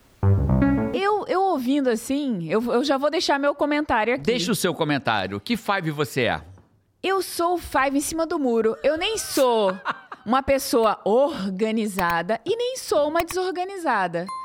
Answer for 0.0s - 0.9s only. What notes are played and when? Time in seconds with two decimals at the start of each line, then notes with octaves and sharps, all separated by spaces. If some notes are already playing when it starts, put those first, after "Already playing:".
0.23 G2
0.38 C#2
0.49 C2
0.62 C#4
0.78 A2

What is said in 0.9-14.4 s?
Cara, eu, eu ouvindo assim, eu, eu já vou deixar meu comentário aqui. Deixa o seu comentário. Que five você é? Eu sou o five em cima do muro. Eu nem sou uma pessoa organizada e nem sou uma desorganizada.